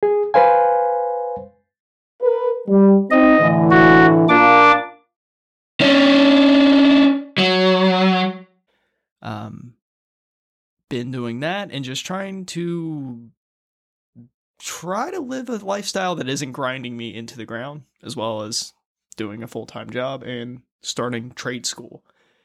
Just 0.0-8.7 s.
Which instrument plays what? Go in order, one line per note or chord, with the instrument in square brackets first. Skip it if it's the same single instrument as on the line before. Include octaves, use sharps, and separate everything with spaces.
[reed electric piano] G#4
B4 C5 F5 G#5
[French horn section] A#4 B4
G3
[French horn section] C4 D#4 [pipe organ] D#5
[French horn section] A2 D3 E3
[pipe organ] F#4
[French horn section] A#2 A#3 F4 [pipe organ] D4 D6
[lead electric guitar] C#4 D4
F#3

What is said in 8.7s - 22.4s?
Um, been doing that and just trying to try to live a lifestyle that isn't grinding me into the ground, as well as doing a full time job and starting trade school.